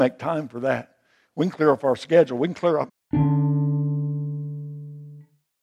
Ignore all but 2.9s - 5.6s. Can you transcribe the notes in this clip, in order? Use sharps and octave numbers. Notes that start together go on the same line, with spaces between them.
D3 C#4 D4